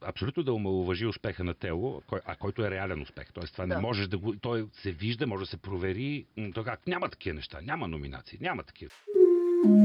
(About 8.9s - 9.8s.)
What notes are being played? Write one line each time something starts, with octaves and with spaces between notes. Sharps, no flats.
G#4
F#4
F4
G#3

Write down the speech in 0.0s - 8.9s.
абсолютно да омалуважи успеха на Тело, а който е реален успех. Тоест това не Да. можеш да го... Той се вижда, може да се провери. Той как няма такива неща, няма номинации, няма такива.